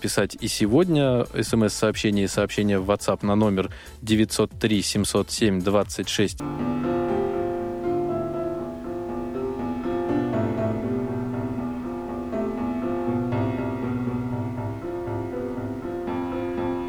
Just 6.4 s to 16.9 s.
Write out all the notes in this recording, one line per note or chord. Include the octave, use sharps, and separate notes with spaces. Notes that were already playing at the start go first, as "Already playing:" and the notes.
Already playing: E2 D3 F3
E2
F3
D2 G4
F3
D2
D3 F4
D2 E4
F3 E4
E2
F3
E2
C3
E2
F3
B2 D4
C2 A3
C2 A3
B2 G3
B2
C2
E2
F3
E2
C3 A3
E2
F3
B2
C2
C2
B2
B2
C2
C2
F3
C2
C3 B3
C2
F3
F2
F3
F2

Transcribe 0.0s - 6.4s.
писать и сегодня смс-сообщение и сообщение в WhatsApp на номер 903 707 26